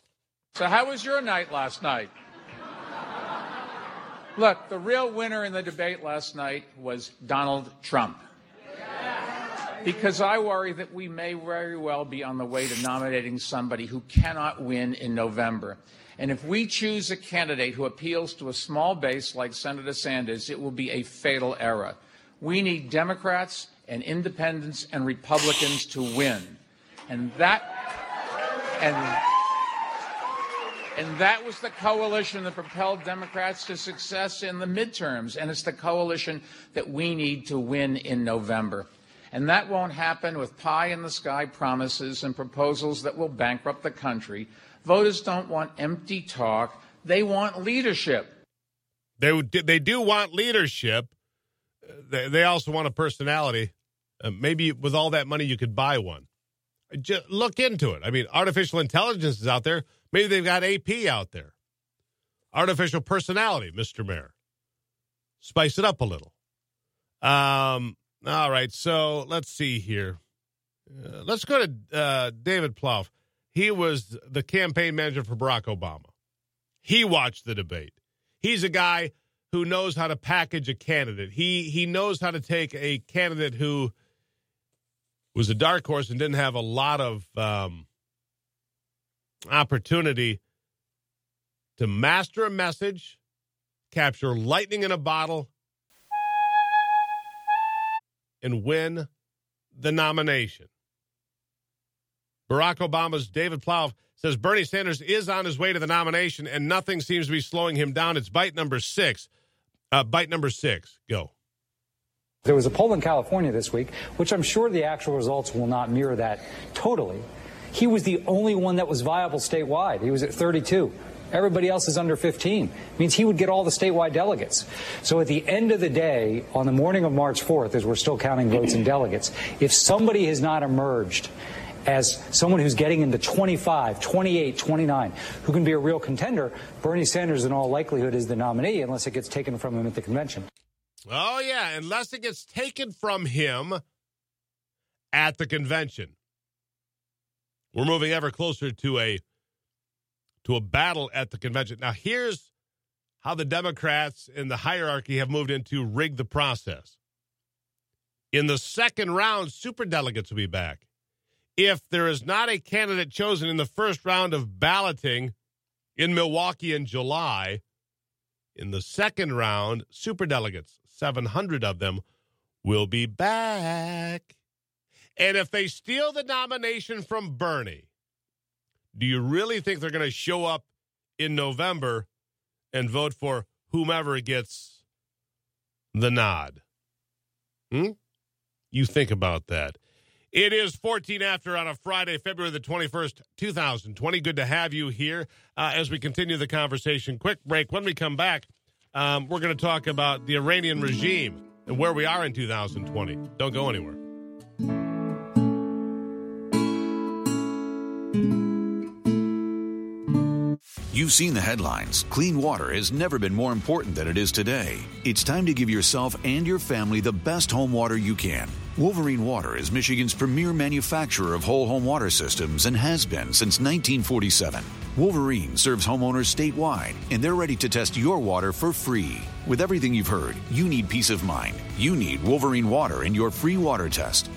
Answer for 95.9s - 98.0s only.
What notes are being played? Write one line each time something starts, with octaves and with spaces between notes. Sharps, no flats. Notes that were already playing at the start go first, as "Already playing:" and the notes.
G#5
G#5
A5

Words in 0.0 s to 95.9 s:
So, how was your night last night? Look, the real winner in the debate last night was Donald Trump. Because I worry that we may very well be on the way to nominating somebody who cannot win in November. And if we choose a candidate who appeals to a small base like Senator Sanders, it will be a fatal error. We need Democrats and independents and Republicans to win. And that and and that was the coalition that propelled Democrats to success in the midterms. And it's the coalition that we need to win in November. And that won't happen with pie in the sky promises and proposals that will bankrupt the country. Voters don't want empty talk, they want leadership. They, they do want leadership. They, they also want a personality. Uh, maybe with all that money, you could buy one. Just look into it. I mean, artificial intelligence is out there. Maybe they've got AP out there. Artificial personality, Mr. Mayor. Spice it up a little. Um, all right, so let's see here. Uh, let's go to uh, David Plouffe. He was the campaign manager for Barack Obama. He watched the debate. He's a guy who knows how to package a candidate. He he knows how to take a candidate who was a dark horse and didn't have a lot of um, opportunity to master a message, capture lightning in a bottle,